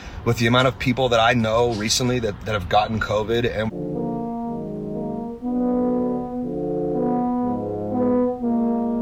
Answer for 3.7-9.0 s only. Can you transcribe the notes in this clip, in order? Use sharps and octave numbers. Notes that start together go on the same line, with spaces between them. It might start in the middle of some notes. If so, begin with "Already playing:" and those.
Already playing: D#2 D3 F3
A#3
F#2 D#3 G#3
A#3
D2 D3 F#3 B3
D2 D3 F3
B3
G#2 F3 G#3
B3
A#2 G#3 A#3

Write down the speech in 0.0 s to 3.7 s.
with the amount of people that I know recently that, that have gotten COVID and